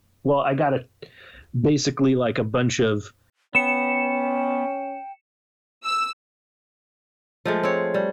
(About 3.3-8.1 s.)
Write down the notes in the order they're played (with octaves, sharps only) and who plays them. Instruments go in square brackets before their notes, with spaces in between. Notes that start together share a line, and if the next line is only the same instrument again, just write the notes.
[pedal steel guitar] B3 [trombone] C#4 [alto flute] G5 [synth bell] C#7 E7
[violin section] E6
[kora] F3 G#3 A3
C4 C#5
G3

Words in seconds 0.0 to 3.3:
well i got a basically like a bunch of